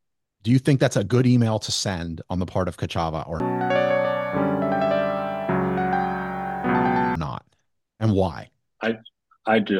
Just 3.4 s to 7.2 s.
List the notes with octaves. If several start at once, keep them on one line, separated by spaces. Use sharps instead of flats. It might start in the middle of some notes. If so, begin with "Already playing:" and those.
Already playing: B2 F#3 C#4 A5
F#5
C#5
D5
C#5
D5
F#2 D3 G3 C#4
E5
G5
E5
D5
C#2 C#3 F#3
F#5
G5
C#2 B2 F#3 B3
A5
G5
A5